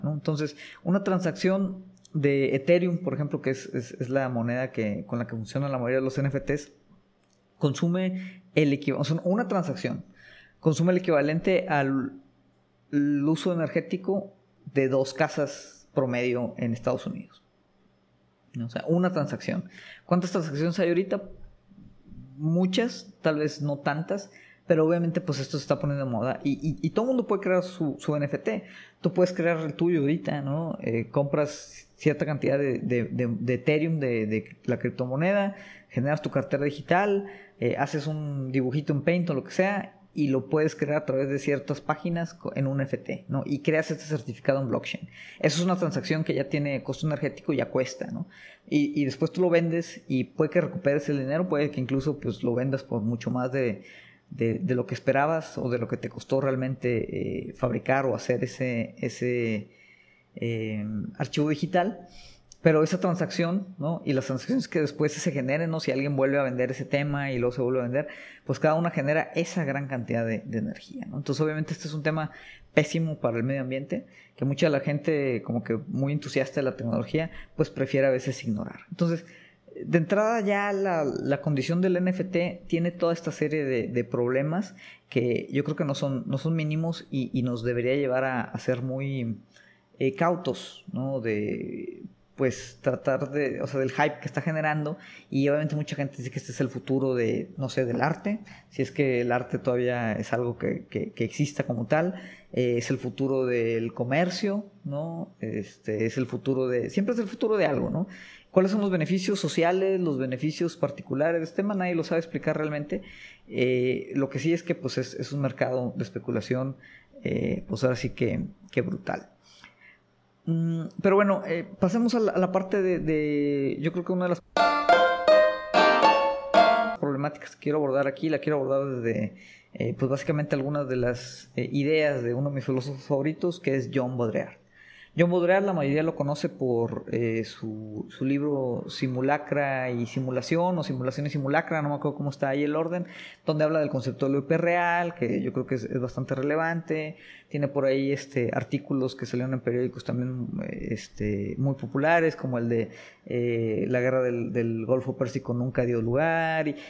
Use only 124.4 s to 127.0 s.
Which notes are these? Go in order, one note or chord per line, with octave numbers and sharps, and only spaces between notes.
D4 F5
C5 F5
C5 D#5
A#3 C4 D#4 G4 A4
C#5 A5
A3 A#3 F5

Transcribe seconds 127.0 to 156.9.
problemáticas que quiero abordar aquí, la quiero abordar desde, eh, pues básicamente algunas de las eh, ideas de uno de mis filósofos favoritos, que es John Baudrillard. John Baudrillard la mayoría lo conoce por eh, su, libro Simulacra y Simulación o Simulación y Simulacra, no me acuerdo cómo está ahí el orden, donde habla del concepto del real, que yo creo que es, bastante relevante. Tiene por ahí este, artículos que salieron en periódicos también este, muy populares, como el de eh, La guerra del, Golfo Pérsico nunca dio lugar.